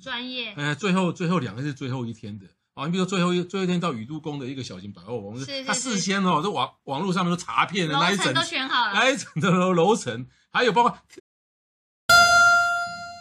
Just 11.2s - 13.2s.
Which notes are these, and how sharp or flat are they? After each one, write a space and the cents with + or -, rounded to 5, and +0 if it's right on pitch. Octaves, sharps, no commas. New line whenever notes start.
F5 -10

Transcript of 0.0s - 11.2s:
专业。哎，最后最后两个是最后一天的。啊，你比如说最后一最后一天到宇都宫的一个小型百货公司，他事先哦，这网网络上面都查遍了，那一整都选好了，那一整的楼楼层，还有包括